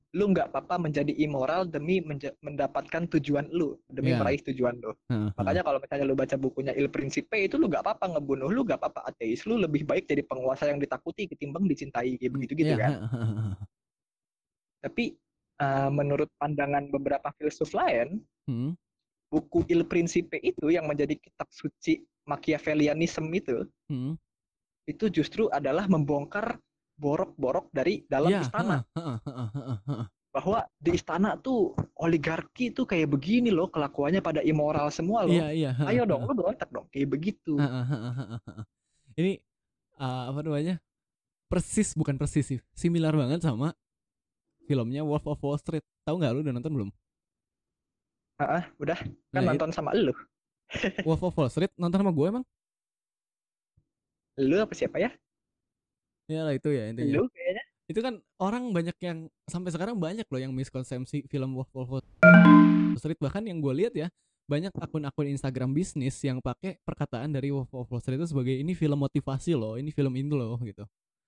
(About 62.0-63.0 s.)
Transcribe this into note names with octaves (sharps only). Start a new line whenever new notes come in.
F3
A3
D4